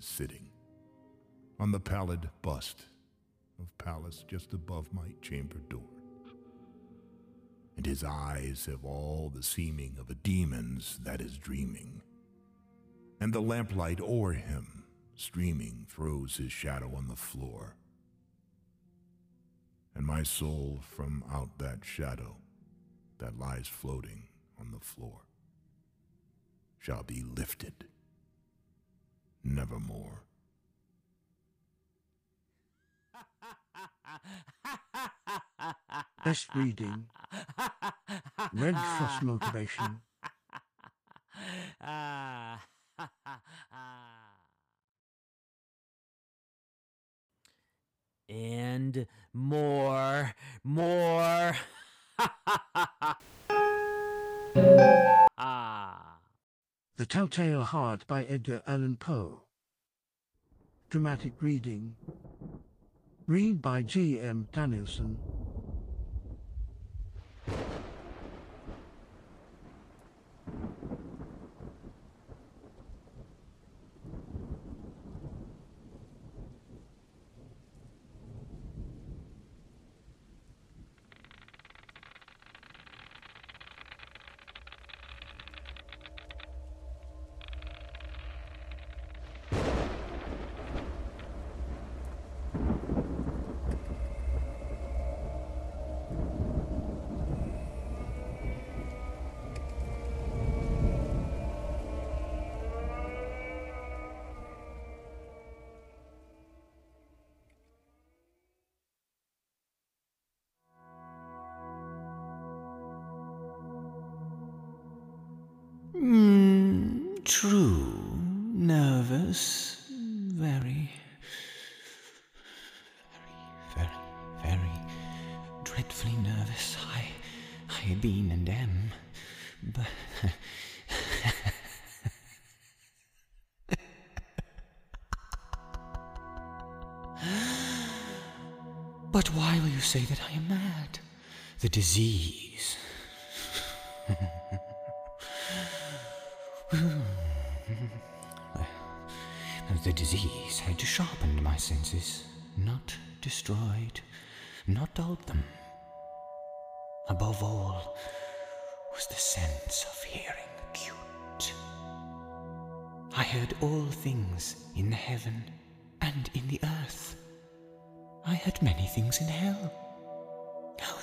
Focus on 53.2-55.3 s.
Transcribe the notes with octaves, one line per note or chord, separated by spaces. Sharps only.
G#4 G#5
C3 F#3 G#3 C#5
C5 G5 G#5
A5